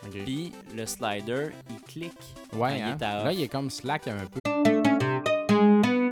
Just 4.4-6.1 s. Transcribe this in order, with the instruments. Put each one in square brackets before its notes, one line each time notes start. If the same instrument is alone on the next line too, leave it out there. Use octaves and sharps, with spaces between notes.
[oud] D4
A3
C#4
C3
D#5
G#3
B3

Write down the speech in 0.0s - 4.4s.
Puis le slider, il clique. Ouais, il hein? est à off. Là, il est comme slack un peu.